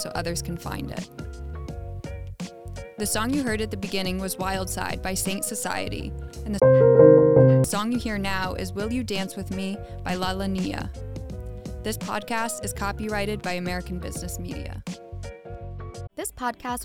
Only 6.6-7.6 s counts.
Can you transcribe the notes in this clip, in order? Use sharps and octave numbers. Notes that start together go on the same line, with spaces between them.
C3 C5
A#4
A#4
D#3 C5
C5
C3 C5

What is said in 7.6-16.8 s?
song you hear now is Will You Dance With Me by La La Nia. This podcast is copyrighted by American Business Media. This podcast